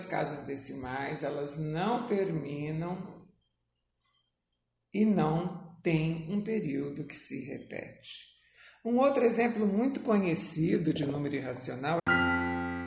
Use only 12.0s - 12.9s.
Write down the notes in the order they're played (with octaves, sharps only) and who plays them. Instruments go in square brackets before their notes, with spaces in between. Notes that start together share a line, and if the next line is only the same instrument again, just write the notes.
[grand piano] F2 F6 B6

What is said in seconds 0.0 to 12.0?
casas decimais, elas não terminam e não têm um período que se repete. Um outro exemplo muito conhecido de número irracional